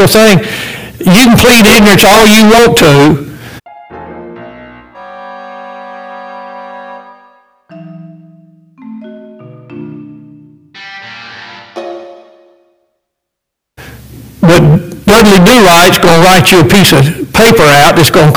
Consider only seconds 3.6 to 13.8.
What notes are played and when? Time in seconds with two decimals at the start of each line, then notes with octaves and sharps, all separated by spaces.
3.66 F5 G#5
3.90 E1 D#3 G#3 A4 G#5
4.06 F3 A#3 D#4
4.36 B1
4.94 G3 B3 C#5 A#5
7.70 E3 F#3 D#4 E5
8.78 A3 C4
9.02 F#4 D#5
9.39 B2 D3 D#4
9.70 G2 D#3 A3 C4 D4 F4
10.75 G3
11.03 A#2 G3
11.32 G2 A#2
11.76 F4 C#5 D#5